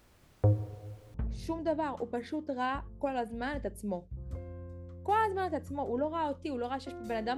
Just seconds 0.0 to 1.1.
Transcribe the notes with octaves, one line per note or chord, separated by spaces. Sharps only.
G#2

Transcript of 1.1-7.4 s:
שום דבר, הוא פשוט ראה כל הזמן את עצמו. כל הזמן את עצמו, הוא לא ראה אותי, הוא לא ראה שיש פה בן אדם